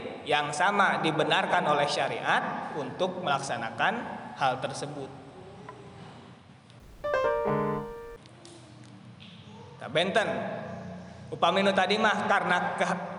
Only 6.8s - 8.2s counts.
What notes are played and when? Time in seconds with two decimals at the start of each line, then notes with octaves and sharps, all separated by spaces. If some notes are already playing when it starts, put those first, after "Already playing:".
7.04 D5
7.14 C5
7.24 A#4 D5
7.45 D3 G#3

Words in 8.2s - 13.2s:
Tak benten. Upaminu tadi mah karena ke,